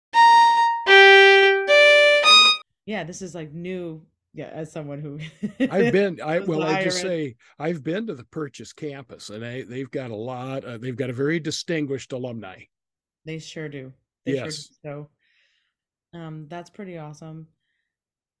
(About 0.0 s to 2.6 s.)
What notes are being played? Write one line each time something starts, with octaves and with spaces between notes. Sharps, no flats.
A#5
G4
D5
D#6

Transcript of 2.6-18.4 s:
yeah this is like new yeah as someone who I've been, I well, I just say I've been to the Purchase campus, and I, they've got a lot. Uh, they've got a very distinguished alumni. They sure do. They sure do. Yes. So um that's pretty awesome.